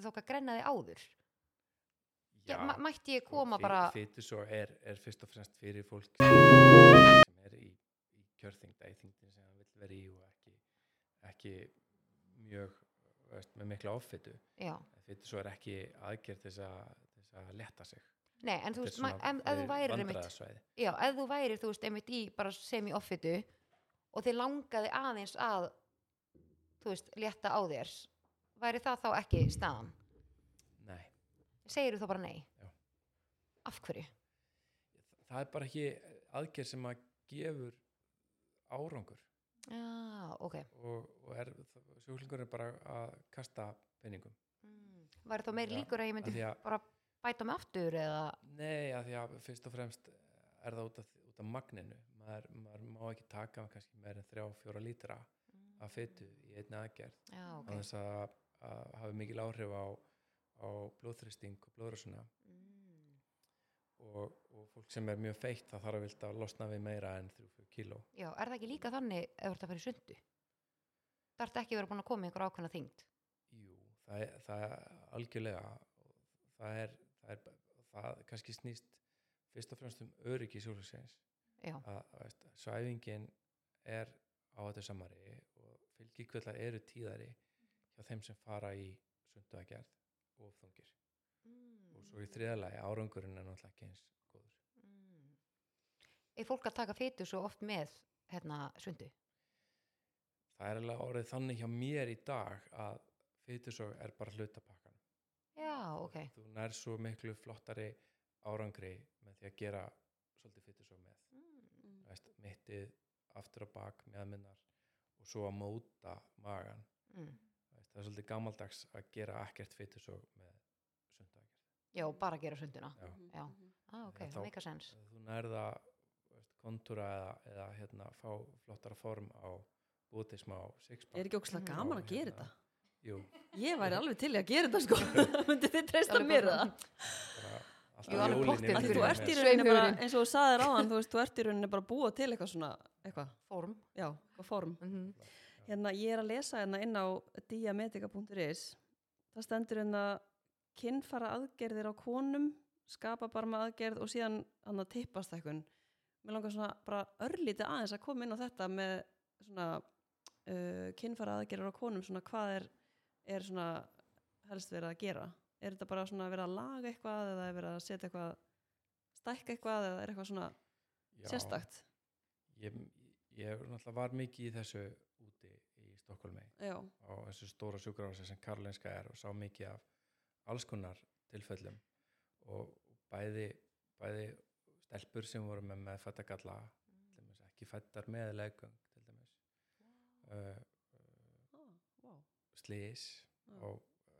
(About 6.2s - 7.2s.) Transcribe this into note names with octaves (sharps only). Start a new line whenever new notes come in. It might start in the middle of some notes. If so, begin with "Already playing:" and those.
Already playing: C3 C#5
D#3 A#3 F4 G#4
C3
D#3 A#3 F4 G#4
C2 D#5